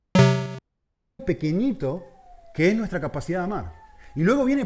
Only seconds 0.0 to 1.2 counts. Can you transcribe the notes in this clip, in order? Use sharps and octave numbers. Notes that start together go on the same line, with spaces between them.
C3 F#3